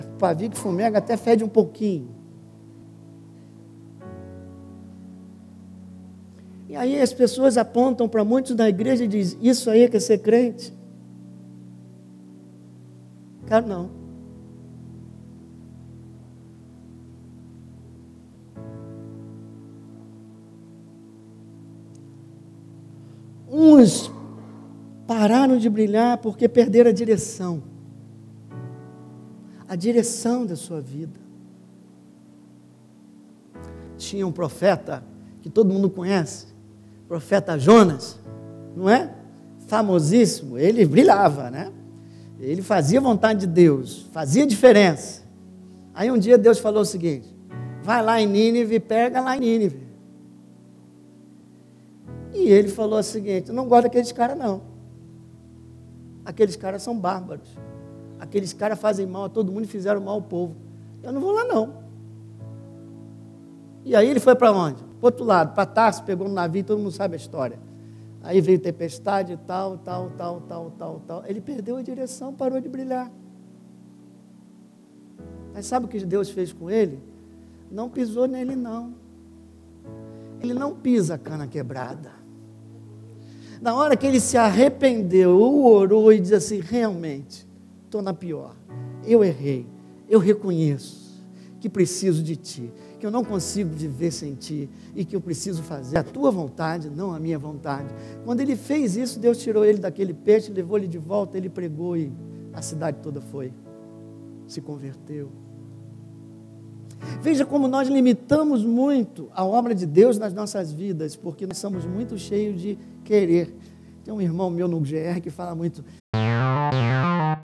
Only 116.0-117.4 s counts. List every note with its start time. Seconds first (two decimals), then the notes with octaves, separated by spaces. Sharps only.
116.14 A2
116.27 A#2
116.40 C3
116.56 D3
116.72 C3
116.80 A#2
116.90 C3
117.03 F3
117.19 D#3